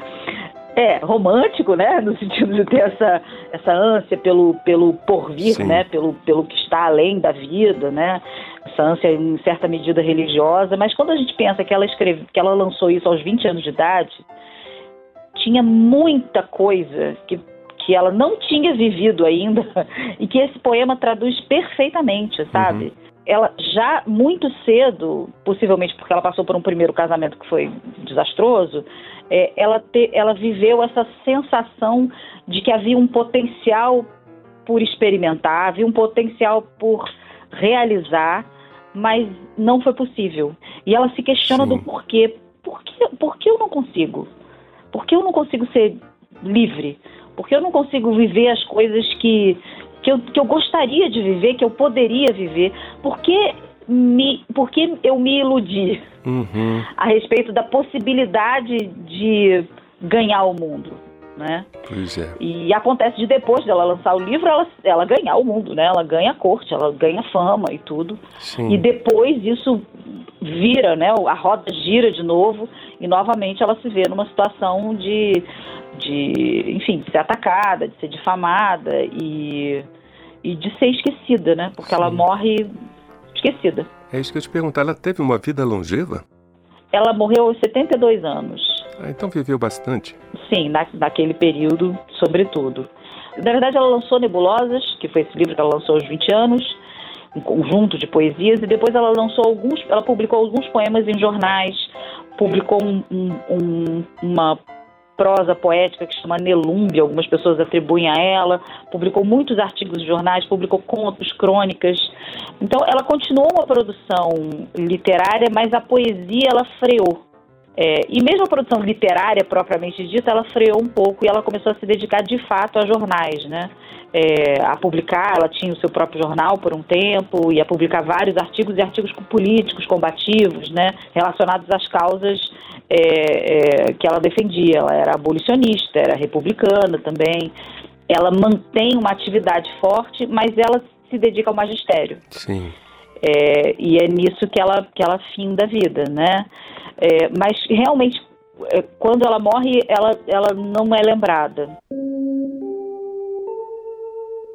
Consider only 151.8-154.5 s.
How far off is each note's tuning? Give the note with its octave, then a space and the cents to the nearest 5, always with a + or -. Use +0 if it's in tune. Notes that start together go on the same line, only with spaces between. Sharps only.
C#4 -35
G4 +10
A4 +30